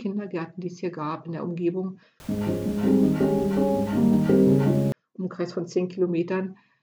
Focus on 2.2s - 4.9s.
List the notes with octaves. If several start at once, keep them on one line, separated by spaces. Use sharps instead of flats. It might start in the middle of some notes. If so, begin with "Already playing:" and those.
G#2
F3 G#3 C#4
G#2
G3 C4 D#4 G#4
D#3
G#3 C#4 G4
G3
C#4 G#4
G#2
D#3 G3 A#3
D#3
G3 C4 G4 A#4
C#3
G#3 C#4 F4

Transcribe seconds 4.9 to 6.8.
Umkreis von zehn Kilometern